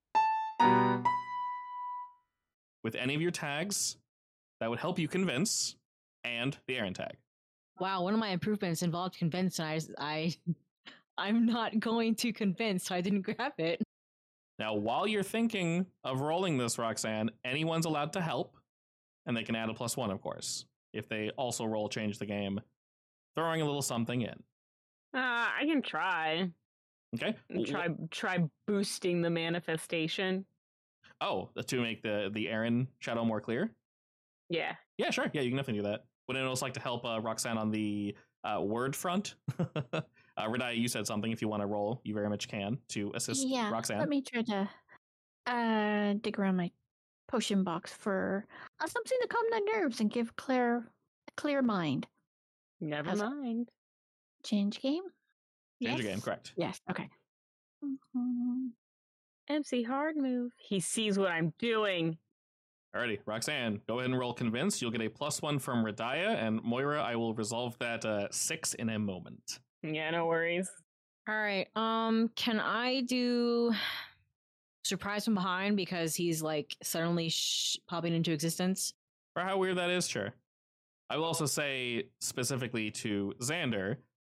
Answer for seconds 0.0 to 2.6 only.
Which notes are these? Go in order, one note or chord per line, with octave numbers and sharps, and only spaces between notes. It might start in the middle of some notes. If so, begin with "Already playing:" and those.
A5
B2 G3 B3 A#5
B5